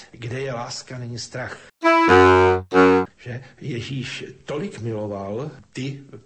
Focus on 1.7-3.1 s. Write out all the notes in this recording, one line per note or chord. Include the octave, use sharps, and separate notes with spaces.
E4
F#2
F#2